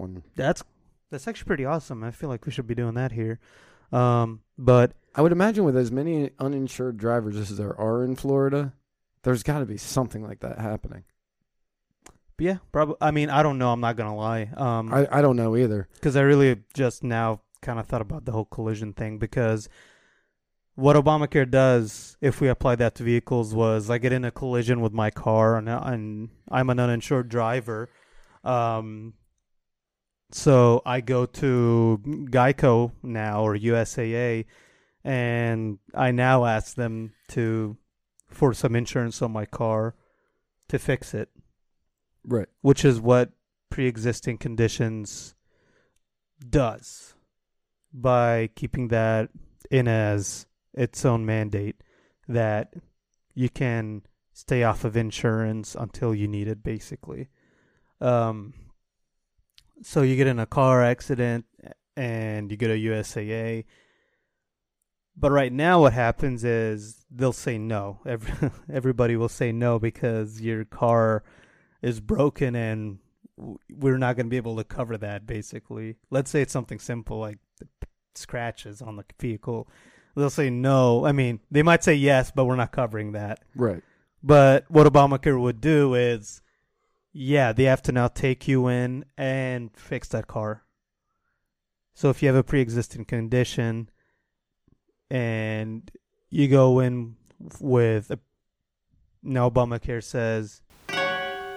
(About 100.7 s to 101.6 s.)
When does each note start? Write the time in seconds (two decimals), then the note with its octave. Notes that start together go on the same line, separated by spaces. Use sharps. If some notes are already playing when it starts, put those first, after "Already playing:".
100.89 G4
100.93 F#5
100.97 C#5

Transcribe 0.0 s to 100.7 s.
one. That's that's actually pretty awesome. I feel like we should be doing that here. Um, but I would imagine with as many uninsured drivers as there are in Florida, there's got to be something like that happening. yeah, probably. I mean, I don't know. I'm not gonna lie. Um, I I don't know either. because I really just now kind of thought about the whole collision thing because what Obamacare does, if we apply that to vehicles, was I get in a collision with my car and, and I'm an uninsured driver. Um, so I go to Geico now or USAA and I now ask them to for some insurance on my car to fix it Right. which is what pre-existing conditions does by keeping that in as its own mandate that you can stay off of insurance until you need it basically um so you get in a car accident and you go to USAA but right now what happens is they'll say no. Every, everybody will say no because your car is broken and we're not going to be able to cover that basically. Let's say it's something simple like the scratches on the vehicle. They'll say no. I mean they might say yes but we're not covering that. Right. but what obamacare would do is yeah they have to now take you in and fix that car. So if you have a pre-existing condition and you go in with a now Obamacare says